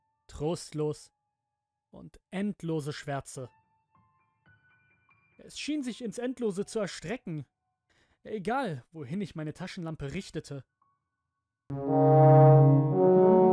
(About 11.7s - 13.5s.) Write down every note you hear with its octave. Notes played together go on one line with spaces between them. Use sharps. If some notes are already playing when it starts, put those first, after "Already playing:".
Already playing: C#3
D#3
C#3 F#3
D#3
G#3
A3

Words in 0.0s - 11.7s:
trostlos und endlose Schwärze. Es schien sich ins Endlose zu erstrecken, egal wohin ich meine Taschenlampe richtete.